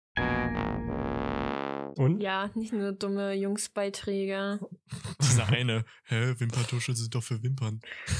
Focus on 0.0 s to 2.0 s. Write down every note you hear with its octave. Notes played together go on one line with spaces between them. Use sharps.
E1 A#1 B2 A#3 B3 A#4 G#5
G#1
C#2